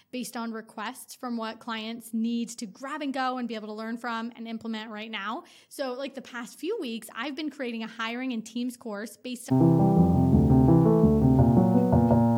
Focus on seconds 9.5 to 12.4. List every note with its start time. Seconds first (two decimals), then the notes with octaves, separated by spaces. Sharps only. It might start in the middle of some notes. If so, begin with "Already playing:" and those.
Already playing: C3
9.60 E3
9.79 G3
9.96 F2
10.14 C3
10.32 D2
10.50 C3
10.68 E3
10.85 A3
11.03 D2
11.21 C3
11.39 A#2
11.57 F#3
11.74 B3
11.92 A#2
12.11 A#2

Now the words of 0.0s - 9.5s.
based on requests from what clients need to grab and go and be able to learn from and implement right now. So like the past few weeks, I've been creating a hiring and teams course based